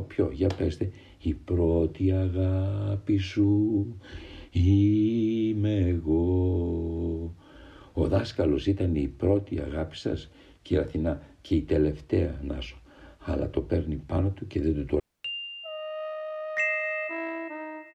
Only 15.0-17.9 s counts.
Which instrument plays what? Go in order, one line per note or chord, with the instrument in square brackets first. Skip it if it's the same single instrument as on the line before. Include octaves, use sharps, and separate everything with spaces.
[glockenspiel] F7
[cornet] D#5
[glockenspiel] A#6 C7 E7
[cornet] E4
D#4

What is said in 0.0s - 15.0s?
ποιο, για πέστε. Η πρώτη αγάπη σου είμαι εγώ. Ο δάσκαλος ήταν η πρώτη αγάπη σας, κύριε Αθηνά, και η τελευταία, Νάσο. Αλλά το παίρνει πάνω του και δεν του το